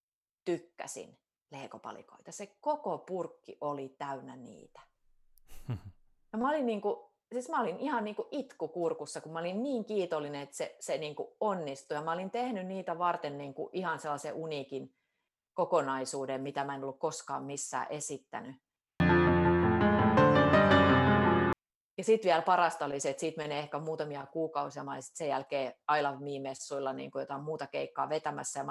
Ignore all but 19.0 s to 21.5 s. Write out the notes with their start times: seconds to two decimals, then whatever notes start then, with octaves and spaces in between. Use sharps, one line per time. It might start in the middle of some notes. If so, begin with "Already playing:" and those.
Already playing: F2 D3
19.09 F3
19.27 F2
19.45 F3
19.63 A2
19.81 G#3
19.99 A2
20.17 D3 C5
20.35 F#2 D5
20.53 G3 D#5
20.71 F#2 D5
20.89 C3
21.07 G#3
21.25 F3